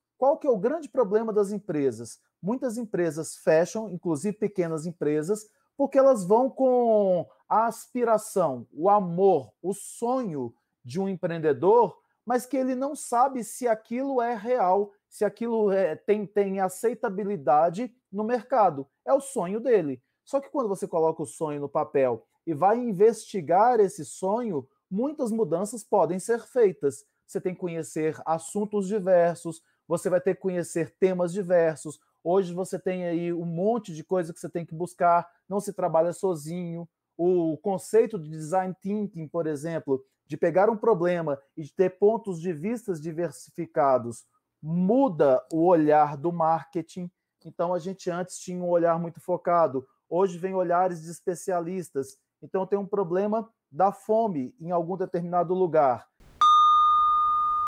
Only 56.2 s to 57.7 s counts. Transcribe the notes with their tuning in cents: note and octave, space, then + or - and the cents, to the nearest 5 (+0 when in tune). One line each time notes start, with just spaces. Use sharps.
D#6 -30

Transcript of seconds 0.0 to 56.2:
Qual que é o grande problema das empresas? Muitas empresas fecham, inclusive pequenas empresas, porque elas vão com a aspiração, o amor, o sonho de um empreendedor, mas que ele não sabe se aquilo é real, se aquilo é, tem, tem aceitabilidade no mercado. É o sonho dele. Só que quando você coloca o sonho no papel e vai investigar esse sonho, muitas mudanças podem ser feitas. Você tem que conhecer assuntos diversos, você vai ter que conhecer temas diversos. Hoje você tem aí um monte de coisa que você tem que buscar, não se trabalha sozinho. O conceito de design thinking, por exemplo, de pegar um problema e de ter pontos de vistas diversificados, muda o olhar do marketing. Então a gente antes tinha um olhar muito focado, hoje vem olhares de especialistas então tem um problema da fome em algum determinado lugar.